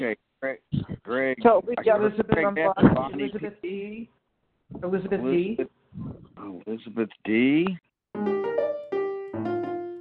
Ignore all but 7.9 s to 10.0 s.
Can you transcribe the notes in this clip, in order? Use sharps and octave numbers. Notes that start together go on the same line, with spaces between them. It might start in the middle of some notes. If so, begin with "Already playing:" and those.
G#3
G4
A#4
D5
G4
A2
F4
F4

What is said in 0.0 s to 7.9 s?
Okay, Greg. Greg. Toby Elizabeth, Greg I'm F, Bonnie. Bonnie Elizabeth D. Elizabeth D. Elizabeth, Elizabeth D.